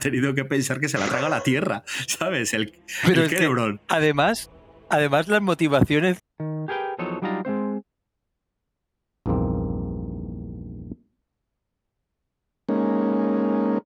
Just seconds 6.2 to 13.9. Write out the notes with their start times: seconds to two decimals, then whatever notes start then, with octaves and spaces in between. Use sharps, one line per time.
6.40 D#3
6.68 G4 G#4 A#4 B4 G5
6.99 E2 F3 F#3 D#4 A4 C#5
7.22 F#3 G3 D4 D#4 F4 A#5
7.45 G#3 A#3 C4 C5
9.26 A#1 E2 G2 D#3 A#3 C4
12.69 G#3 A#3 C#4 D#4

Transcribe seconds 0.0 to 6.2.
tenido que pensar que se la traga a la tierra, ¿sabes? El, Pero el es que- Celebrón. Además, además las motivaciones